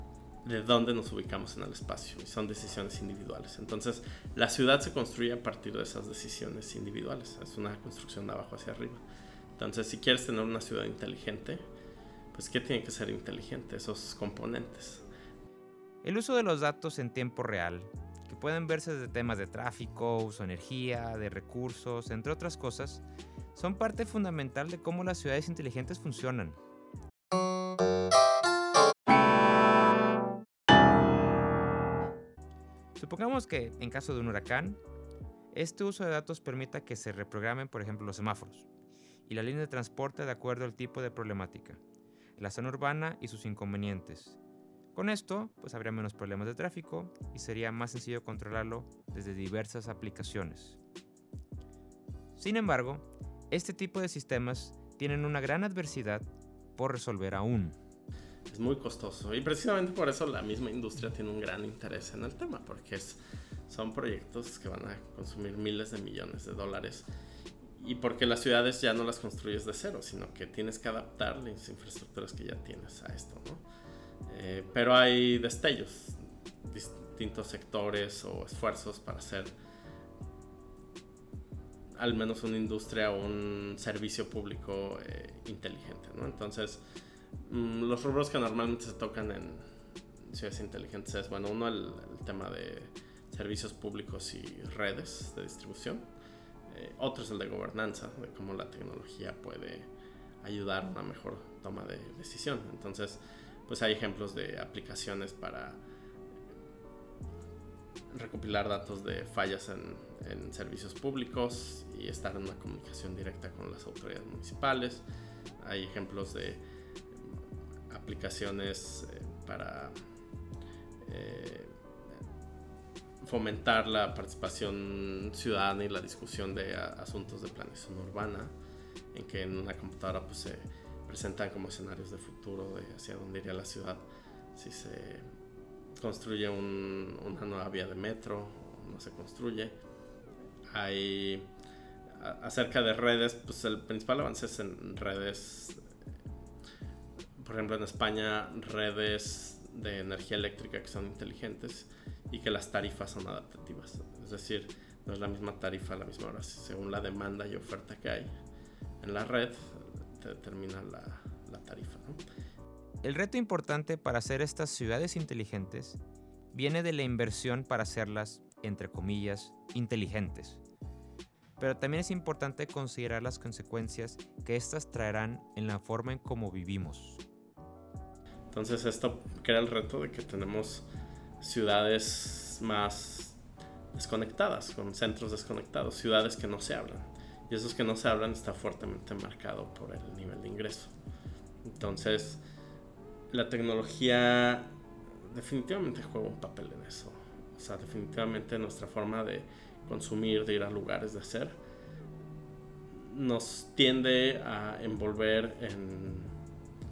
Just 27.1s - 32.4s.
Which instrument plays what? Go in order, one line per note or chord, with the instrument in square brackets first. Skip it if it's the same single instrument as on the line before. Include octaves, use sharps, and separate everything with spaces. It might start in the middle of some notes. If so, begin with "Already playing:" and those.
[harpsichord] F#3
F#2
G4 C5 D#5 E5
F4 A5
D3 G#3 C4 C#4 C5 D5
[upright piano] C#2 G5 C#7 [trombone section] B2 G3 [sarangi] A3 [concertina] E4
[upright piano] E1 C2 G#5 A6 F#7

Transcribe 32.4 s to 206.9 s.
Supongamos que, en caso de un huracán, este uso de datos permita que se reprogramen, por ejemplo, los semáforos y la línea de transporte de acuerdo al tipo de problemática, la zona urbana y sus inconvenientes. Con esto, pues habría menos problemas de tráfico y sería más sencillo controlarlo desde diversas aplicaciones. Sin embargo, este tipo de sistemas tienen una gran adversidad por resolver aún. Es muy costoso y precisamente por eso la misma industria tiene un gran interés en el tema, porque son proyectos que van a consumir miles de millones de dólares y porque las ciudades ya no las construyes de cero, sino que tienes que adaptar las infraestructuras que ya tienes a esto, ¿no? Eh, pero hay destellos, distintos sectores o esfuerzos para hacer al menos una industria o un servicio público eh, inteligente, ¿no? Entonces, mm, los rubros que normalmente se tocan en ciudades inteligentes es, bueno, uno el, tema de servicios públicos y redes de distribución. Eh, otro es el de gobernanza, de cómo la tecnología puede ayudar a una mejor toma de decisión. Entonces, pues hay ejemplos de aplicaciones para recopilar datos de fallas en, servicios públicos y estar en una comunicación directa con las autoridades municipales. Hay ejemplos de aplicaciones eh, para eh, fomentar la participación ciudadana y la discusión de asuntos de planeación urbana, en que en una computadora pues, se presentan como escenarios de futuro de hacia dónde iría la ciudad si se construye una nueva vía de metro, no se construye. Hay acerca de redes, pues el principal avance es en redes, por ejemplo en España, redes de energía eléctrica que son inteligentes y que las tarifas son adaptativas. Es decir, no es la misma tarifa a la misma hora, según la demanda y oferta que hay en la red, te determina la, la tarifa. ¿no? El reto importante para hacer estas ciudades inteligentes viene de la inversión para hacerlas, entre comillas, inteligentes. Pero también es importante considerar las consecuencias que éstas traerán en la forma en cómo vivimos. Entonces esto crea el reto de que tenemos ciudades más desconectadas, con centros desconectados, ciudades que no se hablan. Y esos que no se hablan está fuertemente marcado por el nivel de ingreso. Entonces, la tecnología definitivamente juega un papel en eso. O sea, definitivamente nuestra forma de consumir, de ir a lugares, de hacer, nos tiende a envolver en